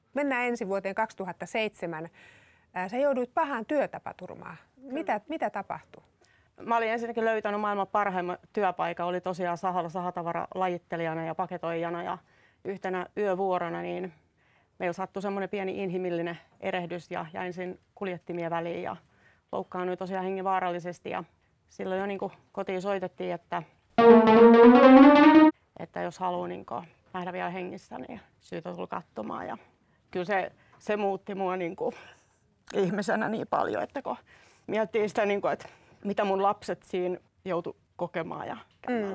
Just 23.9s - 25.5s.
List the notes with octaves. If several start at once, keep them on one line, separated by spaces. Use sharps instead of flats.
A#3
A3
A3
A#3
A#3
B3
C#4
C4
C#4
D4
D4
D#4
D#4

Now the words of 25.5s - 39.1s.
että jos haluaa niin kuin nähdä vielä hengissä, niin syytä tulla katsomaan. Ja kyllä se, se muutti mua niin kuin ihmisenä niin paljon, että kun miettii sitä, niin kuin, että mitä mun lapset siinä joutu kokemaan ja käymään mm.